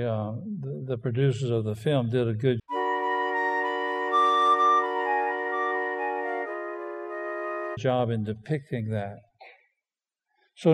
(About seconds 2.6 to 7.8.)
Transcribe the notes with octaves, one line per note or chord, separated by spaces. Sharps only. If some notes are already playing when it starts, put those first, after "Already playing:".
D4 F#4 A#4 B5
B5
A#5
B5
D6
D6
B5
A#5
G#5
B5
D6
B5
G#5
F5
F4 G#4 B4 D#5
D5
D#5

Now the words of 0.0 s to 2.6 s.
uh, the, the producers of the film did a good